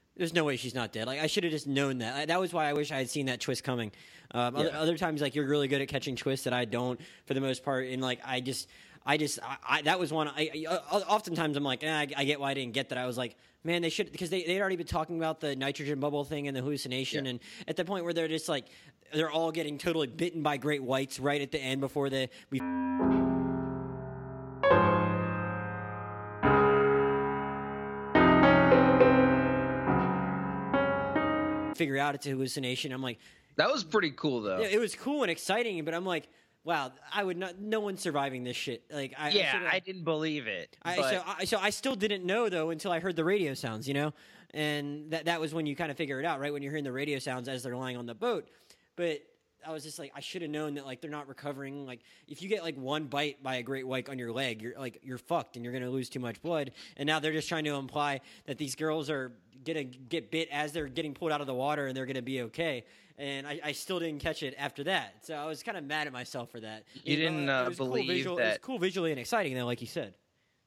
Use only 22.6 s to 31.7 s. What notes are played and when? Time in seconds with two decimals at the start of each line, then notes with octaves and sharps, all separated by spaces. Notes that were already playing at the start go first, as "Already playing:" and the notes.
Already playing: F2
22.99 C2 C3 F3 G#3
24.63 C#5
24.71 G#2 F3 G#3 C5
26.43 C#2 C#3 G#3
28.15 C2 C3 F3 D#4
28.43 C#4
28.72 C4
29.01 C4
29.87 C#2 C#3 F#3
30.74 C#4
31.16 D#4